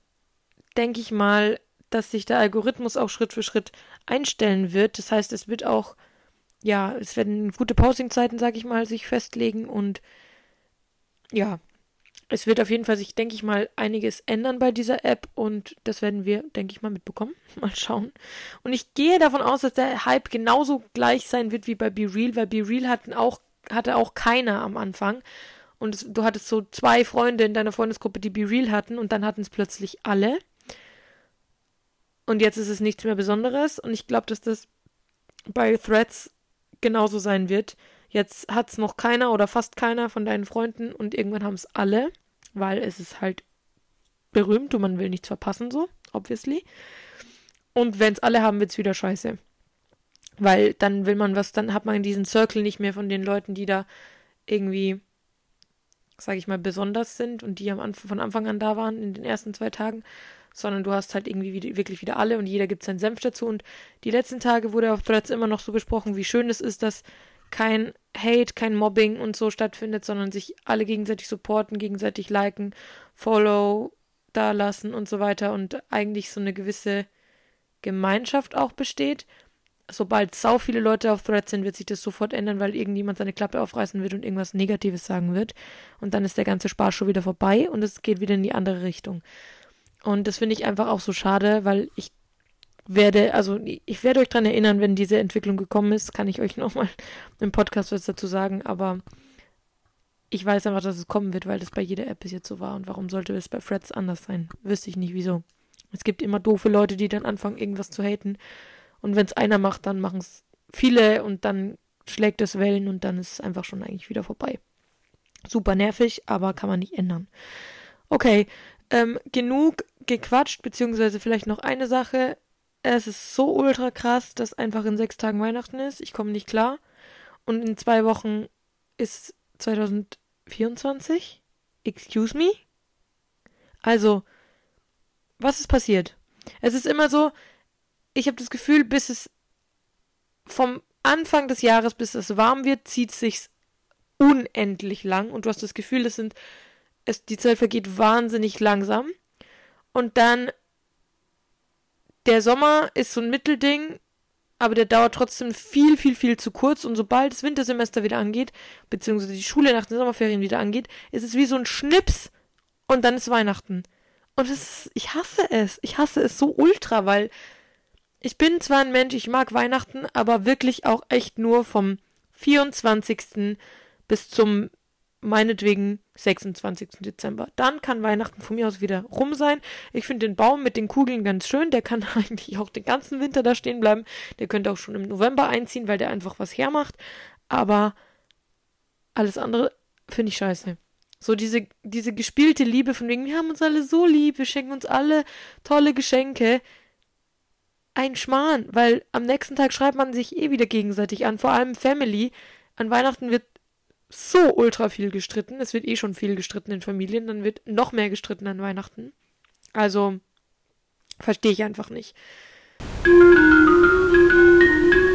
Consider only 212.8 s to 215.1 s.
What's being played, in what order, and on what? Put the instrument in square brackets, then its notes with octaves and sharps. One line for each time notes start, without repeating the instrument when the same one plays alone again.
[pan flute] F4 [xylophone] G#6
[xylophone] F6
G#6
[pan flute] D#4 [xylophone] F#6
[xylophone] F6
[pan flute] F4 [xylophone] D#6
[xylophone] F6
[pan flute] F#4
F4
[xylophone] G#6
[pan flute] F4 [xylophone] F#6
[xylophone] A#6
[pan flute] D#4
F4
[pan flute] F#4 [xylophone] G#6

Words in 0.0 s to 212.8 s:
denke ich mal, dass sich der Algorithmus auch Schritt für Schritt einstellen wird. Das heißt, es wird auch, ja, es werden gute Postingzeiten, sage ich mal, sich festlegen und ja, es wird auf jeden Fall sich, denke ich mal, einiges ändern bei dieser App und das werden wir, denke ich mal, mitbekommen. Mal schauen. Und ich gehe davon aus, dass der Hype genauso gleich sein wird wie bei Be Real, weil Be Real hatten auch, hatte auch keiner am Anfang. Und es, du hattest so zwei Freunde in deiner Freundesgruppe, die Be Real hatten und dann hatten es plötzlich alle. Und jetzt ist es nichts mehr Besonderes und ich glaube, dass das bei Threads genauso sein wird. Jetzt hat's noch keiner oder fast keiner von deinen Freunden und irgendwann haben es alle, weil es ist halt berühmt und man will nichts verpassen, so, obviously. Und wenn es alle haben, wird's wieder scheiße. Weil dann will man was, dann hat man diesen Circle nicht mehr von den Leuten, die da irgendwie, sag ich mal, besonders sind und die am Anfang, von Anfang an da waren in den ersten zwei Tagen, sondern du hast halt irgendwie wieder, wirklich wieder alle und jeder gibt seinen Senf dazu. Und die letzten Tage wurde auf Threads immer noch so besprochen, wie schön es ist, dass kein Hate, kein Mobbing und so stattfindet, sondern sich alle gegenseitig supporten, gegenseitig liken, follow, da lassen und so weiter und eigentlich so eine gewisse Gemeinschaft auch besteht. Sobald sau viele Leute auf Threads sind, wird sich das sofort ändern, weil irgendjemand seine Klappe aufreißen wird und irgendwas Negatives sagen wird. Und dann ist der ganze Spaß schon wieder vorbei und es geht wieder in die andere Richtung. Und das finde ich einfach auch so schade, weil ich werde, also ich werde euch dran erinnern, wenn diese Entwicklung gekommen ist, kann ich euch nochmal im Podcast was dazu sagen, aber ich weiß einfach, dass es kommen wird, weil das bei jeder App bis jetzt so war. Und warum sollte es bei Threads anders sein? Wüsste ich nicht, wieso. Es gibt immer doofe Leute, die dann anfangen, irgendwas zu haten. Und wenn es einer macht, dann machen es viele und dann schlägt es Wellen und dann ist es einfach schon eigentlich wieder vorbei. Super nervig, aber kann man nicht ändern. Okay, ähm, genug gequatscht, beziehungsweise vielleicht noch eine Sache. Es ist so ultra krass, dass einfach in sechs Tagen Weihnachten ist. Ich komme nicht klar. Und in zwei Wochen ist 2024? Excuse me? Also, was ist passiert? Es ist immer so, ich habe das Gefühl, bis es vom Anfang des Jahres, bis es warm wird, zieht sich's unendlich lang und du hast das Gefühl, es sind, es, die Zeit vergeht wahnsinnig langsam. Und dann der Sommer ist so ein Mittelding, aber der dauert trotzdem viel, viel, viel zu kurz. Und sobald das Wintersemester wieder angeht, beziehungsweise die Schule nach den Sommerferien wieder angeht, ist es wie so ein Schnips und dann ist Weihnachten. Und ist, ich hasse es. Ich hasse es so ultra, weil ich bin zwar ein Mensch, ich mag Weihnachten, aber wirklich auch echt nur vom 24. bis zum meinetwegen 26. Dezember. Dann kann Weihnachten von mir aus wieder rum sein. Ich finde den Baum mit den Kugeln ganz schön. Der kann eigentlich auch den ganzen Winter da stehen bleiben. Der könnte auch schon im November einziehen, weil der einfach was hermacht. Aber alles andere finde ich scheiße. So diese, diese gespielte Liebe von wegen, wir haben uns alle so lieb, wir schenken uns alle tolle Geschenke. Ein Schmarrn, weil am nächsten Tag schreibt man sich eh wieder gegenseitig an, vor allem Family. An Weihnachten wird so ultra viel gestritten. Es wird eh schon viel gestritten in Familien, dann wird noch mehr gestritten an Weihnachten. Also verstehe ich einfach nicht.